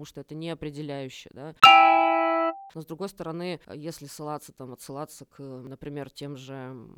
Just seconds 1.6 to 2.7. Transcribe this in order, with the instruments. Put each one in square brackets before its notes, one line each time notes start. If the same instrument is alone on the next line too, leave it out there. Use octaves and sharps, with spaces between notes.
[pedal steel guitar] E4 G#5 E6 [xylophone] G5 F7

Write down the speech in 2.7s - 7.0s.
Но с другой стороны, если ссылаться там, отсылаться к, например, тем же